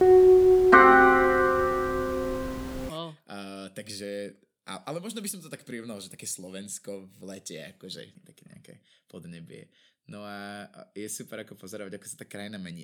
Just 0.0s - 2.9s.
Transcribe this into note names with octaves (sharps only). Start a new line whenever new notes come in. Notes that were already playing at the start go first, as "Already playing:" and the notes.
F#4
C4 G4 F#5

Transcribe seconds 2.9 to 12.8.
Oh. Uh, takže a, ale možno by som to tak prirovnal, že také Slovensko v lete, akože také nejaké podnebie. No a je super ako pozorovať, ako sa tá krajina mení,